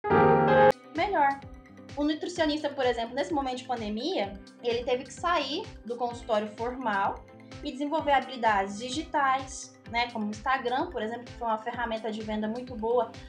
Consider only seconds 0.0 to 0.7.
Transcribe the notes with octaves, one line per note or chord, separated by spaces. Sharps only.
G#4
F2 D#3 A#3 G4 A#4
G#4 C5